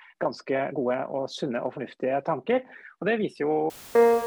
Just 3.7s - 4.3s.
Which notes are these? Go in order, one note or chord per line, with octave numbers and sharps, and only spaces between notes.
A#3